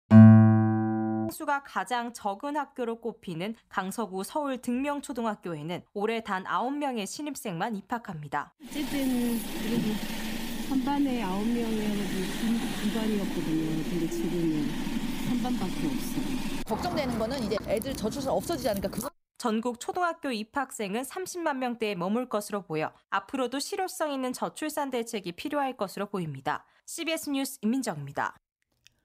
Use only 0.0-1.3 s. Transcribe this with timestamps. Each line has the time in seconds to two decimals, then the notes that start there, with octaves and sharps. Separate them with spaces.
0.11 A2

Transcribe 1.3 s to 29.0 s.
수가 가장 적은 학교로 꼽히는 강서구 서울 등명초등학교에는 올해 단 9명의 신입생만 입학합니다. 어쨌든 그래도 한 반에 9명이어가지고 두 반이었거든요. 근데 지금은 한 반밖에 없어요. 걱정되는 거는 이제 애들 저출산 없어지지 않을까 그거 전국 초등학교 입학생은 30만 명대에 머물 것으로 보여 앞으로도 실효성 있는 저출산 대책이 필요할 것으로 보입니다. CBS 뉴스 임민정입니다.